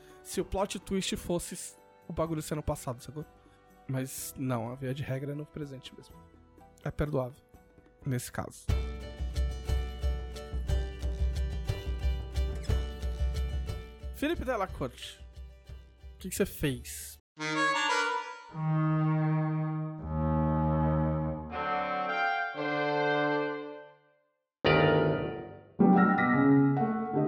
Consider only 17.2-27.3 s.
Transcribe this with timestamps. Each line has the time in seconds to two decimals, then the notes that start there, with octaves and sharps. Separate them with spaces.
17.40 D#3
17.55 C#5
17.75 D4 A#5
17.89 A#4 B4
18.53 D#3
20.02 D#2
21.51 D3 F#3 C4
22.07 F5 G5
22.56 D3 D4 C5
24.65 G1 D2 D#3 A#4 B4 D5
25.79 F#3 G3 B3 D4
25.95 F#5 G5 E6 F6 A#6
26.18 B2 D6 E6 A#6 B6
26.32 C#3 G#5 E6
26.77 A3 F#5
27.13 D3 G4 D#5